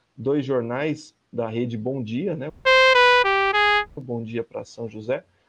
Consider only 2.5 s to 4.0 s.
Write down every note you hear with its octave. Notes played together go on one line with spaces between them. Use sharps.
C5
B4
G4
G#4